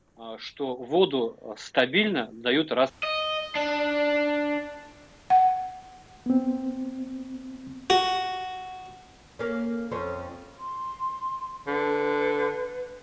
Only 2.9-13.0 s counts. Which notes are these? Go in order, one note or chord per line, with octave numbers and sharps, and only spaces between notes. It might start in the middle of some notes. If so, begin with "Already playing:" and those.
D#5
D4
F#5
B3 C4
F#4
A#3 C#4
F2 C#4 C5
C6
D3 B4